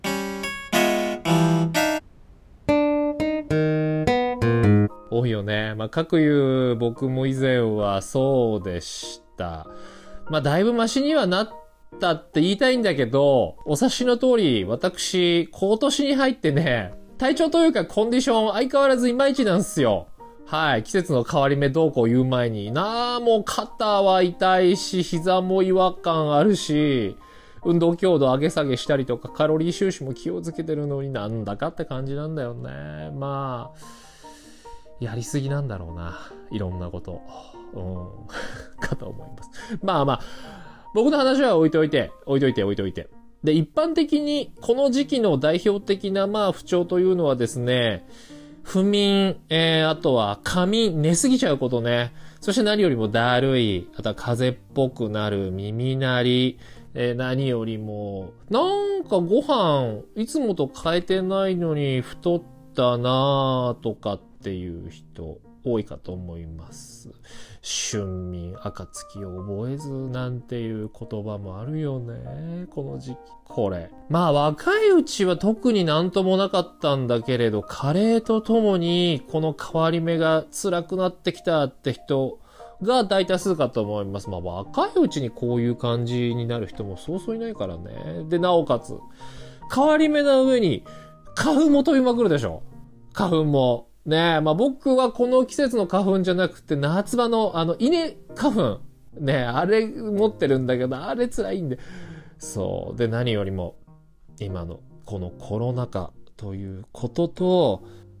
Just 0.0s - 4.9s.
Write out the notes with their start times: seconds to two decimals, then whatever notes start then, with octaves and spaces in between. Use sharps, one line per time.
0.04 G3 C#4
0.44 C#5
0.73 G#3 B3 F4 C#5 D#5 E5
1.25 E3 F3 G3
1.75 D4 D#4 E5 F5
2.69 D4
3.20 D#4
3.51 D#3
4.07 B3
4.42 A#2
4.63 G#2